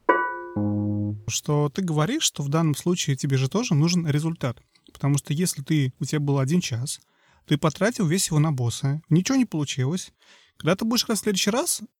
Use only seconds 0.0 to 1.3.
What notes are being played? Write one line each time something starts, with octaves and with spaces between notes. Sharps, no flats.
F4 G#4 C5
G#2